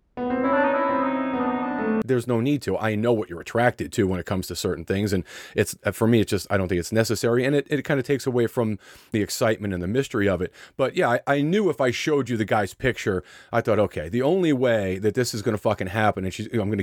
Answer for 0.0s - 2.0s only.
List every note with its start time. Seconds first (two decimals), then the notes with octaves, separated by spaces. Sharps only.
0.17 B3
0.30 C4
0.44 C#4 E4
0.53 D4
0.64 D#4
0.74 E4
0.89 C4
1.03 D#4
1.33 B3 D#4
1.40 D4
1.48 D#4
1.63 D4
1.78 A3